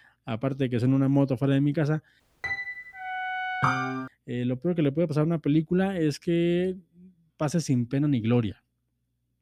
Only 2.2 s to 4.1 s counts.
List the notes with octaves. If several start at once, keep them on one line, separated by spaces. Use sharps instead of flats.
B6
F#5
C3 D6 F6 G6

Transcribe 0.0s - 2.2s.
aparte de que son una moto fuera de mi casa,